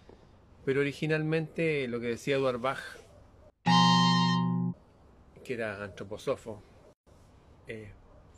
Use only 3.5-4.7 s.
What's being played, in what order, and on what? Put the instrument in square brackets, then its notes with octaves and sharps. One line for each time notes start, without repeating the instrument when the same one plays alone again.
[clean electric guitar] B2 F3 G#5 [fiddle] A#5 C6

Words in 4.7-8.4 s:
que era antroposofo, eh,